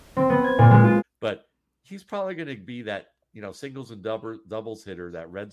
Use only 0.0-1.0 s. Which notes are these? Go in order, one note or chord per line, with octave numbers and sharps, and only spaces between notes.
C4
B3
G#6
A#2
G#3
F4